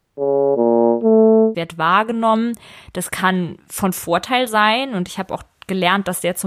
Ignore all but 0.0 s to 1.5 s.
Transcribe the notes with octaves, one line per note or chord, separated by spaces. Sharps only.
C#3
A#2
A3